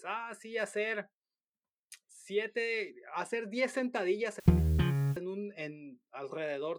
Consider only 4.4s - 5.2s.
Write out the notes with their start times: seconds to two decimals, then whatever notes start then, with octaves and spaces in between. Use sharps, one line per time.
4.48 D#2 F3
4.79 C#3 F3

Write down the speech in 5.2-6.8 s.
en un, en alrededor